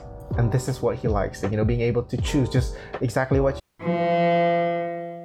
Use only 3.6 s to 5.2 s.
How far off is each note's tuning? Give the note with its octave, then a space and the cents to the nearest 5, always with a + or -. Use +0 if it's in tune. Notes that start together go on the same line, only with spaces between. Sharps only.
F3 -35